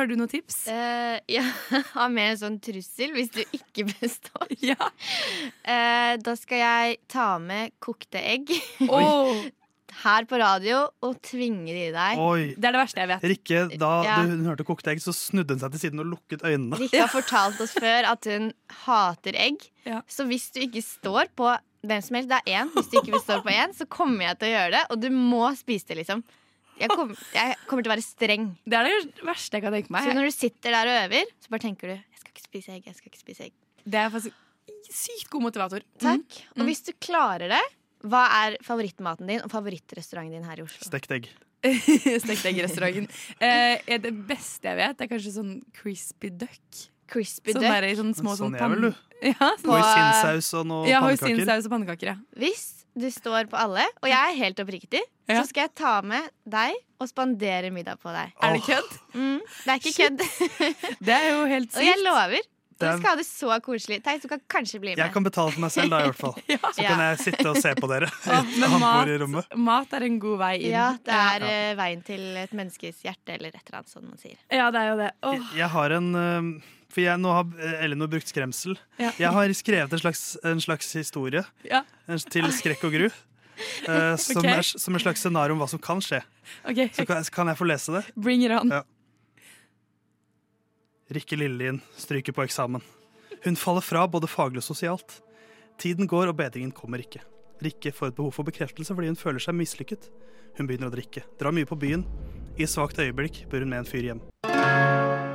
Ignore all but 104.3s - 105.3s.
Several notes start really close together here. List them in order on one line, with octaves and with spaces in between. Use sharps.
A3 F4 C#4 F#3 C#3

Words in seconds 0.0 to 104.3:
Har du noen tips? Uh, ja, har med en sånn trussel hvis du ikke består. Eh, da skal jeg ta med kokte egg Oi. her på radio og tvinger det i deg. Oi. Det er det verste jeg vet. Rikke, da Ja. du, hun hørte kokte egg, så snudde hun seg til siden og lukket øynene. Rikke har fortalt oss før at hun hater egg. Så hvis du ikke står på hvem som helst, det er én, hvis du ikke vil stå på én, så kommer jeg til å gjøre det, og du må spise det, liksom. Jeg, kom, jeg kommer til å være streng. Det er det verste jeg kan tenke meg. Så når du sitter der og øver, så bare tenker du jeg skal ikke spise egg. jeg skal ikke spise egg. Det er faktisk sykt god motivator. Takk. Mm. Og hvis du klarer det, hva er favorittmaten din og favorittrestauranten din her i Oslo? Stekt egg. Stekt egg-restauranten. Eh, det beste jeg vet, er kanskje sånn crispy duck. Crispy sånn duck? Der, i sånne små sånn sånn er vel du? Ja, sånn- Hoisinsaus og noe ja, pannekaker. og pannekaker. Ja. Hvis du står på alle, og jeg er helt oppriktig, Ja. så skal jeg ta med deg og spandere middag på deg. Er det kødd? Mm, det er ikke kødd. Det er jo helt sykt. Og jeg lover. Det er- skal ha det så koselig. Theis, du kan kanskje bli med. Jeg kan betale for meg selv, da, i hvert fall. Så kan jeg sitte og se på dere. Men mat, mat er en god vei inn. Ja, det er Ja. uh, veien til et menneskes hjerte, eller et eller annet sånn man sier. Ja, det er jo det. Oh. Jeg har en uh, For jeg, nå har Ellinor Elinor brukt skremsel. Ja. Jeg har skrevet en slags, en slags historie Ja. til skrekk og gru. Uh, som, okay. er, som en slags scenario om hva som kan skje. Okay. Så kan, kan jeg få lese det? Bring it on. Ja. Rikke Lillelien stryker på eksamen. Hun faller fra både faglig og sosialt. Tiden går, og bedringen kommer ikke. Rikke får et behov for bekreftelse fordi hun føler seg mislykket. Hun begynner å drikke, drar mye på byen. I svakt øyeblikk bør hun med en fyr hjem.